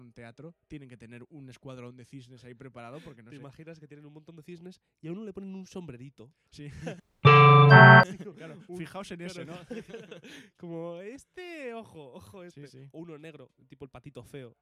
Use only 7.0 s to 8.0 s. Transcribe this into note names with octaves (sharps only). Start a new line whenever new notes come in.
C#3 A4 D6
C3 F#3 A3 G6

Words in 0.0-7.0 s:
un teatro tienen que tener un escuadrón de cisnes ahí preparado porque no ¿Te sé. imaginas que tienen un montón de cisnes y a uno le ponen un sombrerito? Sí,